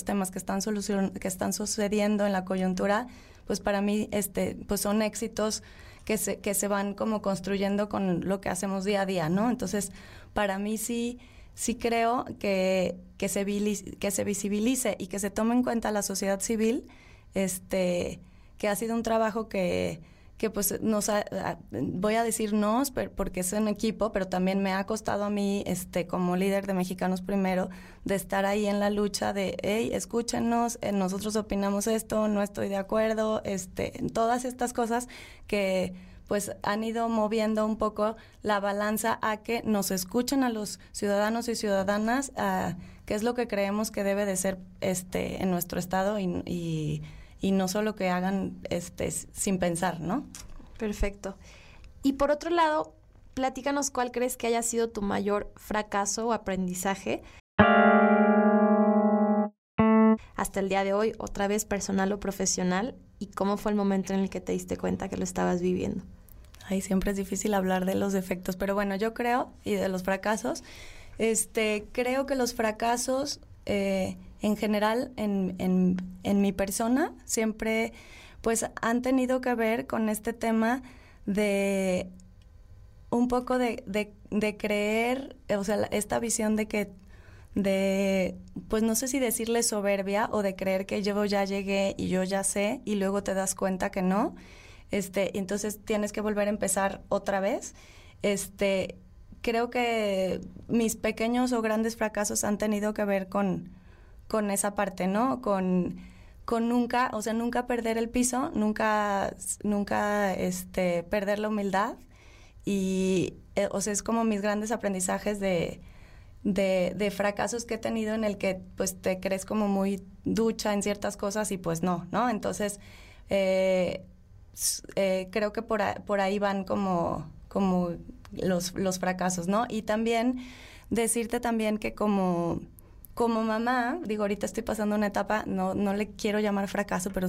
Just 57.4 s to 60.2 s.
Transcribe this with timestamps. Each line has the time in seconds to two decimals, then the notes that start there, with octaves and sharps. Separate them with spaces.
57.59 G#3 A3 G4 D5 F5
59.79 A3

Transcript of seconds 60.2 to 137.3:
hasta el día de hoy, otra vez personal o profesional, y cómo fue el momento en el que te diste cuenta que lo estabas viviendo. Ay, siempre es difícil hablar de los defectos, pero bueno, yo creo, y de los fracasos, este, creo que los fracasos eh, en general en, en, en mi persona siempre pues han tenido que ver con este tema de un poco de, de, creer, o sea, esta visión de que de, pues no sé si decirle soberbia o de creer que yo ya llegué y yo ya sé y luego te das cuenta que no, este, entonces tienes que volver a empezar otra vez. Este, creo que mis pequeños o grandes fracasos han tenido que ver con, con esa parte, ¿no? Con con nunca, o sea, nunca perder el piso, nunca, nunca este, perder la humildad. Y, eh, o sea, es como mis grandes aprendizajes de, de, fracasos que he tenido en el que, pues, te crees como muy ducha en ciertas cosas y pues no, ¿no? Entonces, eh, eh, creo que por, por ahí van como, como los, los fracasos, ¿no? Y también decirte también que como como mamá, digo, ahorita estoy pasando una etapa, no, no le quiero llamar fracaso, pero